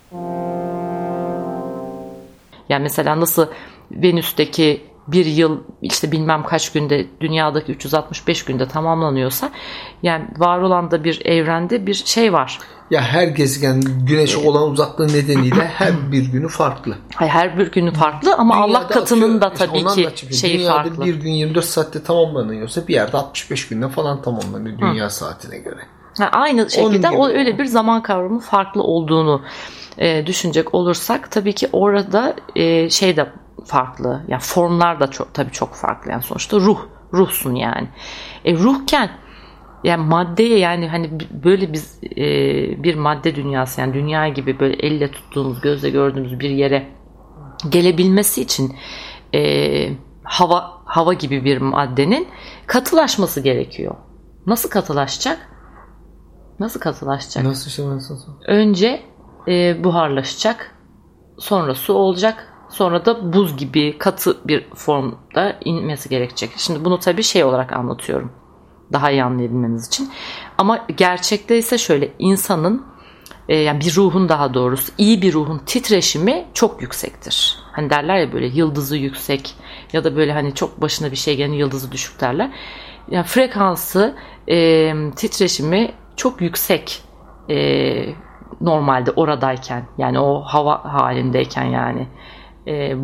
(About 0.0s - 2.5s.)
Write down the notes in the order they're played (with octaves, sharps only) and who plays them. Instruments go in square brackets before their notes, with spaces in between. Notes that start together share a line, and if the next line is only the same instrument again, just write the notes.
[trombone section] F#2 C3 C4 [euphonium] F3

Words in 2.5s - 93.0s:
Yani mesela nasıl Venüs'teki bir yıl işte bilmem kaç günde dünyadaki 365 günde tamamlanıyorsa yani var olan da bir evrende bir şey var. Ya her gezegen güneşe olan uzaklığı nedeniyle her bir günü farklı. Hayır, her bir günü farklı ama Dünyada Allah katının da tabii işte ki şeyi Dünyada farklı. bir gün 24 saatte tamamlanıyorsa bir yerde 65 günde falan tamamlanıyor dünya Hı. saatine göre. Yani aynı şekilde o öyle bir zaman kavramı farklı olduğunu e, düşünecek olursak tabii ki orada e, şey de farklı. Yani formlar da çok tabii çok farklı. Yani sonuçta ruh, ruhsun yani. E, ruhken yani maddeye yani hani böyle biz e, bir madde dünyası yani dünya gibi böyle elle tuttuğumuz gözle gördüğümüz bir yere gelebilmesi için e, hava hava gibi bir maddenin katılaşması gerekiyor. Nasıl katılaşacak? Nasıl katılaşacak? Nasıl şey nasıl? Önce e, buharlaşacak, sonra su olacak, Sonra da buz gibi katı bir formda inmesi gerekecek. Şimdi bunu tabii şey olarak anlatıyorum. Daha iyi anlayabilmeniz için. Ama gerçekte ise şöyle insanın e, yani bir ruhun daha doğrusu iyi bir ruhun titreşimi çok yüksektir. Hani derler ya böyle yıldızı yüksek ya da böyle hani çok başına bir şey gelen yıldızı düşük derler. Yani frekansı e, titreşimi çok yüksek e, normalde oradayken yani o hava halindeyken yani e,